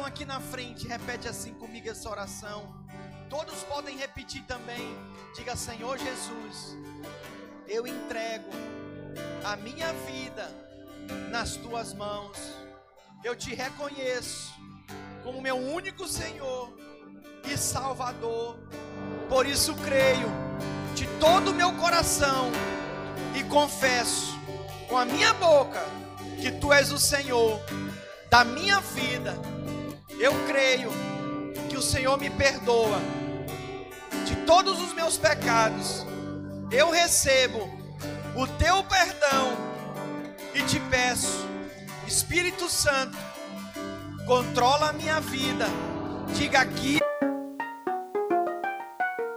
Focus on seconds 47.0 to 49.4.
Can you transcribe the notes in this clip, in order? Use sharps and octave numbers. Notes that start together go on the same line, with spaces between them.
D5
C#4
A#5
F#4
G#4
F4
D#5
G5
A#5
F#5
A#4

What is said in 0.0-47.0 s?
aqui na frente, repete assim comigo essa oração. Todos podem repetir também. Diga, Senhor Jesus, eu entrego a minha vida nas tuas mãos. Eu te reconheço como meu único Senhor e Salvador. Por isso creio de todo o meu coração e confesso com a minha boca que tu és o Senhor da minha vida. Eu creio que o Senhor me perdoa de todos os meus pecados eu recebo o teu perdão e te peço, Espírito Santo, controla a minha vida, diga aqui